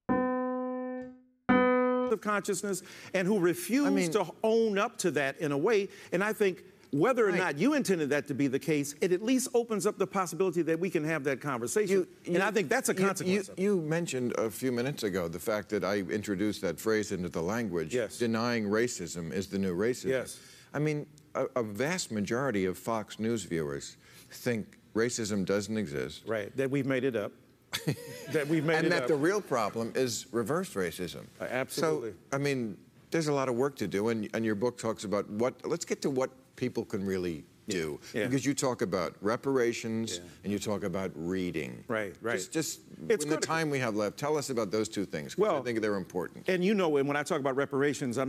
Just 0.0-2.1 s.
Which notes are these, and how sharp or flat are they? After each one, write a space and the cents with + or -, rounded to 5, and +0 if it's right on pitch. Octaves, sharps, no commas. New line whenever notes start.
B3 +45
B3 +25